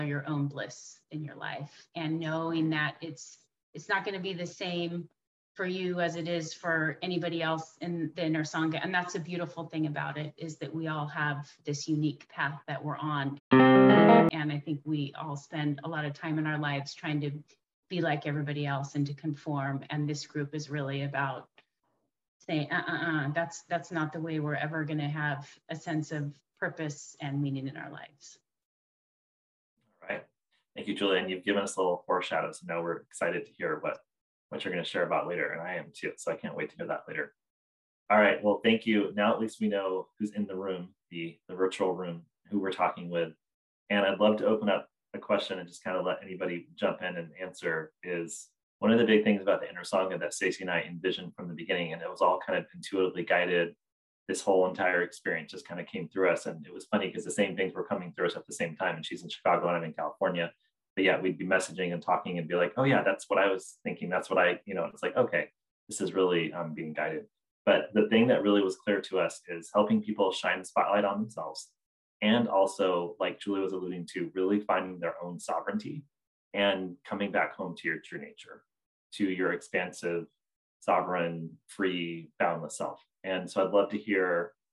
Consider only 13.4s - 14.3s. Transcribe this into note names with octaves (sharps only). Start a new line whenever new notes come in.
C3
C4
G3
G#3
E3
A#3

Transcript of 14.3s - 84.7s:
And i think we all spend a lot of time in our lives trying to be like everybody else and to conform. And this group is really about saying uh, uh, uh that's that's not the way we're ever going to have a sense of purpose and meaning in our lives. All right. Thank you julia. And you've given us a little foreshadow so now we're excited to hear what what you're going to share about later. And I am too. So I can't wait to hear that later. All right. Well, thank you. Now at least we know who's in the room, the, the virtual room, who we're talking with. And I'd love to open up a question and just kind of let anybody jump in and answer is one of the big things about the inner sangha that Staci and I envisioned from the beginning, and it was all kind of intuitively guided. This whole entire experience just kind of came through us. And it was funny because the same things were coming through us at the same time. And she's in Chicago and I'm in California but yeah, we'd be messaging and talking and be like, oh yeah, that's what I was thinking. That's what I, you know, it's like, okay, this is really um, being guided. But the thing that really was clear to us is helping people shine the spotlight on themselves. And also, like Julie was alluding to, really finding their own sovereignty and coming back home to your true nature, to your expansive, sovereign, free, boundless self. And so I'd love to hear